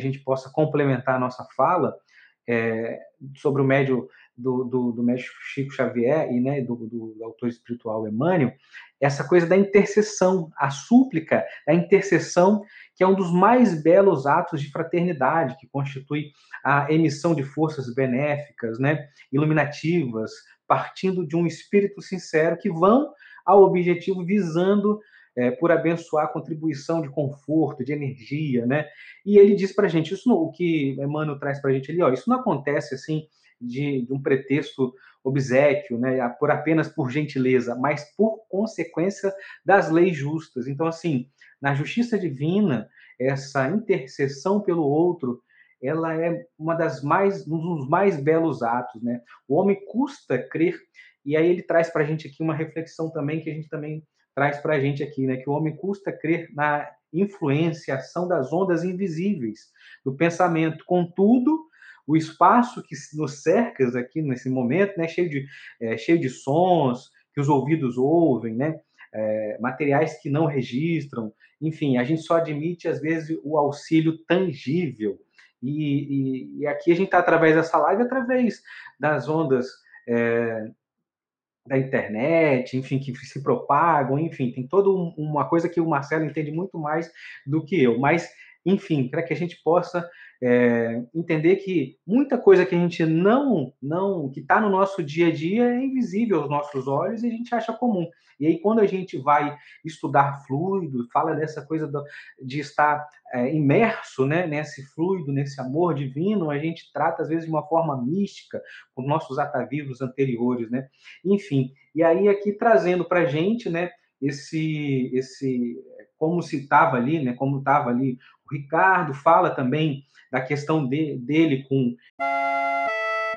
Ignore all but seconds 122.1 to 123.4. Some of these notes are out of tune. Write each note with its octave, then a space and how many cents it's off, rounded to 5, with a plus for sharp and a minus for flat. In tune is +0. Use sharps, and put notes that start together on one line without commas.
C#4 +0 F5 -25
A4 +0 E5 +0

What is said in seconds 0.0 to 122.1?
gente possa complementar a nossa fala, é, sobre o médio do, do, do médico Chico Xavier e né, do, do, do, autor espiritual Emmanuel, essa coisa da intercessão, a súplica da intercessão, que é um dos mais belos atos de fraternidade, que constitui a emissão de forças benéficas, né, iluminativas, partindo de um espírito sincero que vão ao objetivo visando é, por abençoar a contribuição de conforto, de energia, né? E ele diz para a gente, isso o que Emmanuel traz para a gente ali, ó, isso não acontece assim de, de, um pretexto obsequio, né, por apenas por gentileza, mas por consequência das leis justas. Então, assim, na justiça divina, essa intercessão pelo outro, ela é uma das mais, um dos mais belos atos, né? O homem custa crer, e aí ele traz para a gente aqui uma reflexão também que a gente também traz para a gente aqui, né, que o homem custa crer na influência, ação das ondas invisíveis do pensamento. Contudo, o espaço que nos cerca aqui nesse momento, né, cheio de, é, cheio de sons que os ouvidos ouvem, né, é, materiais que não registram, enfim, a gente só admite às vezes o auxílio tangível. E, e, e aqui a gente está através dessa live, através das ondas é, da internet, enfim, que se propagam, enfim, tem toda uma coisa que o Marcelo entende muito mais do que eu. Mas, enfim, para que a gente possa é, entender que muita coisa que a gente não, não que está no nosso dia a dia é invisível aos nossos olhos e a gente acha comum. E aí, quando a gente vai estudar fluido, fala dessa coisa do, de estar é, imerso né, nesse fluido, nesse amor divino, a gente trata, às vezes, de uma forma mística, com nossos atavivos anteriores. Né? Enfim, e aí, aqui trazendo para a gente né, esse, esse como se estava ali, né, como estava ali o Ricardo fala também da questão de, dele com